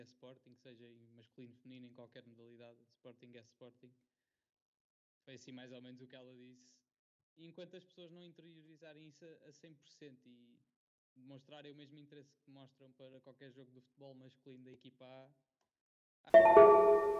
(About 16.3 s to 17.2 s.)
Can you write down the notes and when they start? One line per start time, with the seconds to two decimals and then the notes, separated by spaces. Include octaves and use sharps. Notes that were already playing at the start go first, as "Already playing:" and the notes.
16.34 E5
16.45 A5
16.57 G#4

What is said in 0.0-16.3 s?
é Sporting, seja em masculino, feminino, em qualquer modalidade, Sporting é Sporting. Foi assim mais ou menos o que ela disse. E enquanto as pessoas não interiorizarem isso a, a 100% e demonstrarem o mesmo interesse que mostram para qualquer jogo do futebol masculino da equipa A,